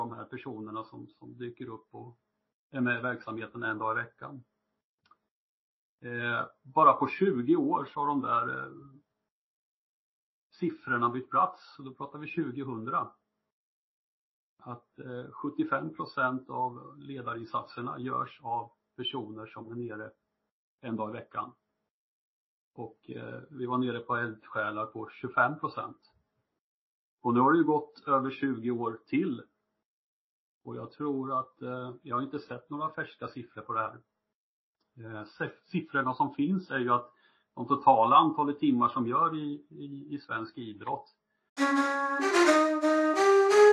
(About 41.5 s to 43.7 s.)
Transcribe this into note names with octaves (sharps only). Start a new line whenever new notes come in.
C#4
C#4
G4
F4
D#4
D#4
G4
G#4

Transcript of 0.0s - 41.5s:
de här personerna som, som dyker upp och är med i verksamheten en dag i veckan. Eh, bara på 20 år så har de där eh, siffrorna bytt plats. Så då pratar vi 2000. Att eh, 75 procent av ledarinsatserna görs av personer som är nere en dag i veckan. Och eh, vi var nere på eldsjälar på 25 procent. Och nu har det ju gått över 20 år till. Och jag tror att, eh, jag har inte sett några färska siffror på det här. Siffrorna som finns är ju att de totala antalet timmar som gör i, i, i svensk idrott,